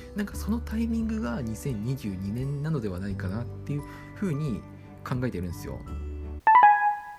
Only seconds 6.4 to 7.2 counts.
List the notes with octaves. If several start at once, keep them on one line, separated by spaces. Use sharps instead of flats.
A5
B5
G#5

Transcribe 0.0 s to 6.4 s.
なんかそのタイミングが2022年なのではないかなっていう ふうに考えてるんですよ。